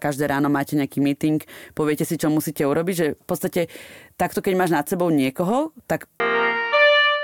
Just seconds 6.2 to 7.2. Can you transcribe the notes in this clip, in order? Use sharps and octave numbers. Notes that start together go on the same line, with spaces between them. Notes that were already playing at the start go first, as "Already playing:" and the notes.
Already playing: C3 F3 A#3 F4
A#4
D5